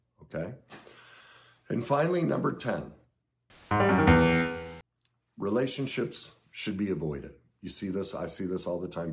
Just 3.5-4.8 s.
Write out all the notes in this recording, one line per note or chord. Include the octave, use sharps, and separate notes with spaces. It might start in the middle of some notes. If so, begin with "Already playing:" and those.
G#2
G3
F#2
D#3
E2